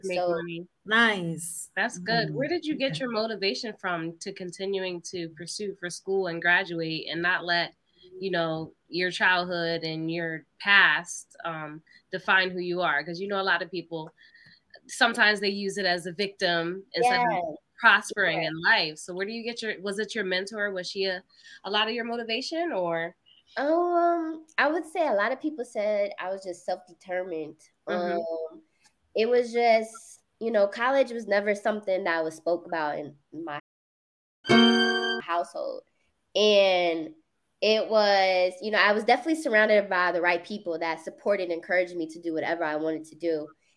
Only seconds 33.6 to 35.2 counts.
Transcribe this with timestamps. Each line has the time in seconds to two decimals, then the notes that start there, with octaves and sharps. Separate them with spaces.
34.49 A#3 F#4 A4 G6